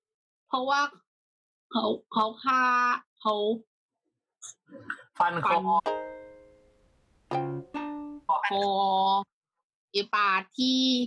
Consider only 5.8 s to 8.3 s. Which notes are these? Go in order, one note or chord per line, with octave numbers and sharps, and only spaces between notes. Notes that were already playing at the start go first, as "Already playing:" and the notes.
D#4 G#4 A#4 C5
C#3 F#3 F4 C5 G5
D4 A5 A#5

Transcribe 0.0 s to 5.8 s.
เพราะว่าเขาเขาฆ่าเขาฟันคฟัอน